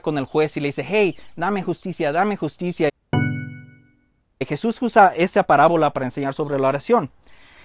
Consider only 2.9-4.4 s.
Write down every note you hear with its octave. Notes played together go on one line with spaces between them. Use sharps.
G#2 B2 D3 B3 F#6 C#7